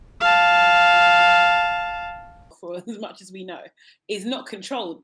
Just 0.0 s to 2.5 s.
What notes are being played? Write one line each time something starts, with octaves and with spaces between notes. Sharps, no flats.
F5 A5